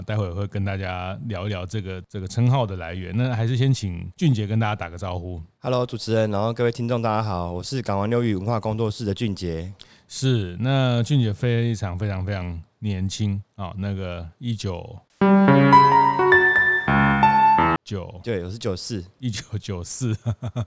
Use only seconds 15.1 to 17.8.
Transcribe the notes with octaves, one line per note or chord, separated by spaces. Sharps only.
G3
C#3
B5
A#5
F#4
A6
A6
C#2
A5
E2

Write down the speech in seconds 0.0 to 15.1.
待会儿会跟大家聊一聊这个这个称号的来源。那还是先请俊杰跟大家打个招呼。Hello，主持人，然后各位听众，大家好，我是港湾六域文化工作室的俊杰。是，那俊杰非常非常非常年轻啊，那个一九。